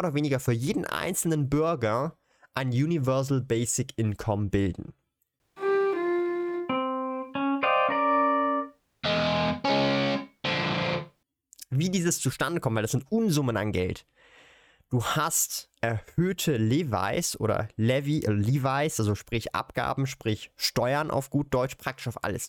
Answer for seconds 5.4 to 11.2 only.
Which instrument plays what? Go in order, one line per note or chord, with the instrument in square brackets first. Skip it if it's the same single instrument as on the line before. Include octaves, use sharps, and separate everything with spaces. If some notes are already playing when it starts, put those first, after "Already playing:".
[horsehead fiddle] G4
F4
[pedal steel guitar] C4
C#4
C5 D5 D#5 F5 G5
C#4 A#4 D5
[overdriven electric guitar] E2 G#3
G#3 C#4
D3 F3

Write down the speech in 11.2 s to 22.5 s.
Wie dieses zustande kommt, weil das sind Unsummen an Geld. Du hast erhöhte Levies oder Levy, äh, Levies, also sprich Abgaben, sprich Steuern auf gut Deutsch, praktisch auf alles.